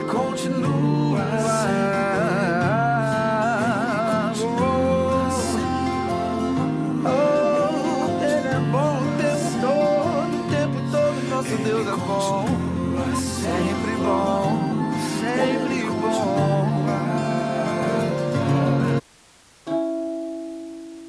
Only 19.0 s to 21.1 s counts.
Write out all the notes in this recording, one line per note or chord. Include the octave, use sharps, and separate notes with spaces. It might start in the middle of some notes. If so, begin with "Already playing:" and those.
C#4 E4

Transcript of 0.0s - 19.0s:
continua sendo bom. Oh, Ele é bom o tempo todo, o tempo todo, nosso Deus é bom, sempre bom, sempre bom.